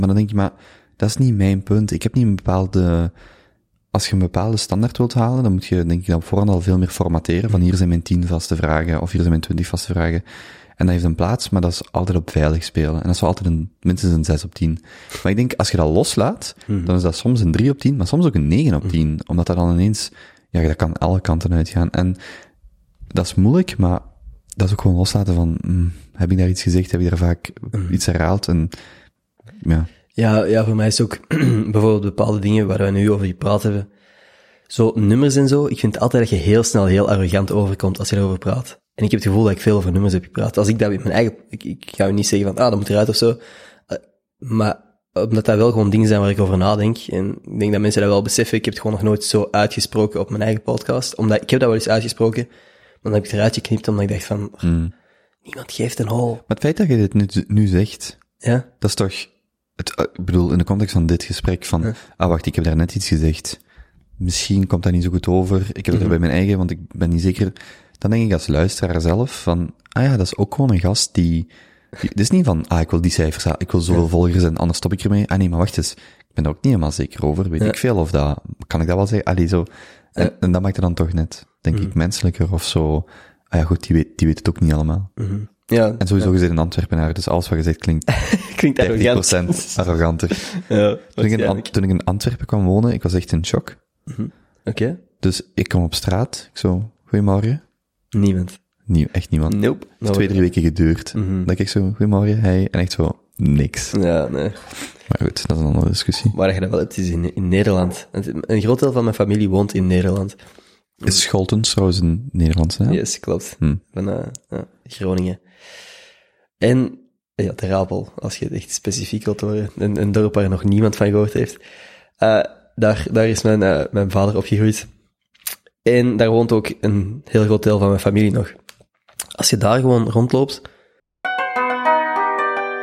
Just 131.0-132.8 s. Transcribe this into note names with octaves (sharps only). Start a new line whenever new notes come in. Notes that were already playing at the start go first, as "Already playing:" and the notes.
F#5
C5
B3
F#5
D#4
G4
D5
G5